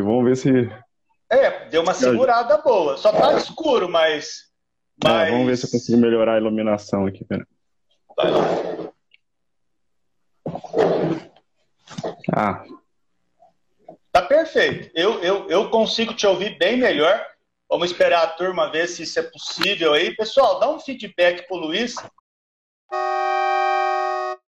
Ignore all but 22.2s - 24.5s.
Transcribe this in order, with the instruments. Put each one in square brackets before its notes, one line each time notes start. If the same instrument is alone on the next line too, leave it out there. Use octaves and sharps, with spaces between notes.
[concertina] F#4 D#5 [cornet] G5